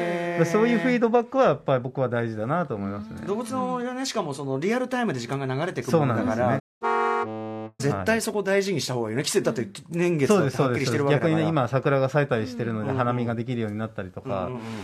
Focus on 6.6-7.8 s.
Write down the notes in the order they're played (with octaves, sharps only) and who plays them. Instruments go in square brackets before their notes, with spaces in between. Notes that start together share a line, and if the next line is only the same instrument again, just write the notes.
[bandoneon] A#3 F#4 G#4 A#4
A2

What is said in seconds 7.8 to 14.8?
絶対そこ大事にした方がいいよね。季節だって年月だってはっきり。してるわけだから。逆にね、今、桜が咲いたりしてるので、うん花見ができるようになったりとか、うんうんうん。